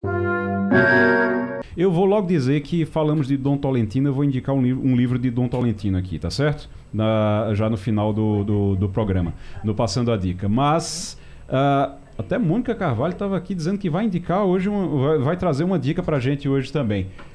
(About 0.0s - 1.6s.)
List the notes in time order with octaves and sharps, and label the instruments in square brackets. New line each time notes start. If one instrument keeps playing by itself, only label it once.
[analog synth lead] G2 [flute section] F4
[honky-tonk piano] C2 B2 [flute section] A#4 G6 G#6 [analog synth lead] C#5